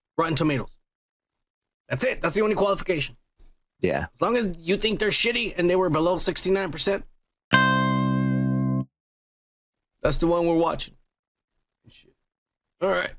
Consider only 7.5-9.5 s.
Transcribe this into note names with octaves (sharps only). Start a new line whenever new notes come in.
C2 C5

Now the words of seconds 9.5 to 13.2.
that's the one we're watching. Shit. All right.